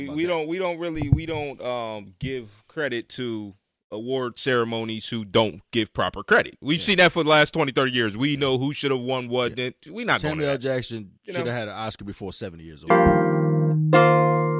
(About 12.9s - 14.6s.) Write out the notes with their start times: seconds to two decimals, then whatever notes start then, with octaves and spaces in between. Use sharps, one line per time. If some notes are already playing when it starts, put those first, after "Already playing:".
Already playing: G2 F3 A#3 G4
13.06 D#3
13.93 A#3 F4 C5